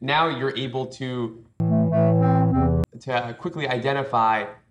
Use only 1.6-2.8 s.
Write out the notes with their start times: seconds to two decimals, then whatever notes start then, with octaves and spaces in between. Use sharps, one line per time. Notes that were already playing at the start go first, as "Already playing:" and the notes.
Already playing: A2 E3
1.69 A3
1.89 A2 E3 A3
2.20 C4
2.51 E2 C3 E3 C4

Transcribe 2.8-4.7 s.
to quickly identify,